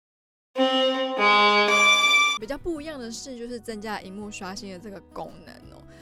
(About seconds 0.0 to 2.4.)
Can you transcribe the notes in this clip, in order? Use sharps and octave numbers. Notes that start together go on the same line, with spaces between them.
C4
G#3
D6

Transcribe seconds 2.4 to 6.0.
比较不一样的是，就是增加荧幕刷新的这个功能哦。